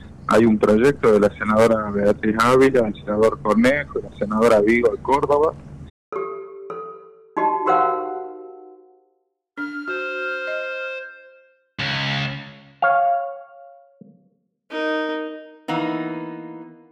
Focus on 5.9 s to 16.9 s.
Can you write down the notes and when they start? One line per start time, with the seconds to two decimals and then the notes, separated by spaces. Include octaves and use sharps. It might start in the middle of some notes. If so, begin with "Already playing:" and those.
6.12 G4 A4
6.70 A4
7.37 D#4 F#4 G4 D#5 A5
7.66 F#4 G4 A#4 C5 F5 F#5
9.58 D4 F6
9.88 F#4 C5
10.47 D#5
11.79 C#2
12.82 C#5 F5
14.70 D#4 A#4
15.68 E3 A#3 B3 D#4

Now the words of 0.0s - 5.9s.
Hay un proyecto de la senadora Beatriz Ávila, el senador Cornejo, la senadora Vigo de Córdoba,